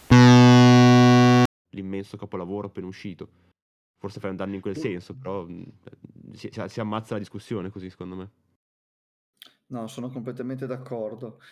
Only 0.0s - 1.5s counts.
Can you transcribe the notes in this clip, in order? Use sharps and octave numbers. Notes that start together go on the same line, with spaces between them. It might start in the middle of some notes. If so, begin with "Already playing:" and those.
B2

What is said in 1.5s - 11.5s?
l'immenso capolavoro appena uscito. Forse fai un danno in quel senso, però mm, si, si ammazza la discussione così, secondo me. No, sono completamente d'accordo.